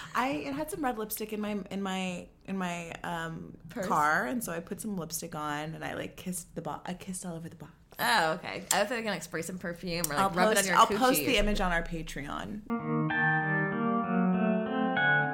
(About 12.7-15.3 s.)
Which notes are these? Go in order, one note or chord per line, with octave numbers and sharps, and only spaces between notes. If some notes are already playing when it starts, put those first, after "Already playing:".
Already playing: A#3
D#3
D#3 G5 A5
G3
A#3
F#3
A3
C4
D3 F#5 G#5